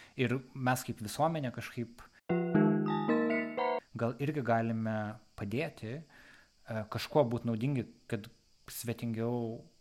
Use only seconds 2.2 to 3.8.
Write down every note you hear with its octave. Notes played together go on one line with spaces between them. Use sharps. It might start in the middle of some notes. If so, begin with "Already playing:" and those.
F3 F4 B4 E5
D#3 G#3 D#4 F4 G4
G#5 A5 D#6
A#3 D#4 A#4 D#5 C6 A6
E5 B6 C#7
B4 C5 E5 F#5 A#5 B5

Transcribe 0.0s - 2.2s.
Ir mes kaip visuomenė kažkaip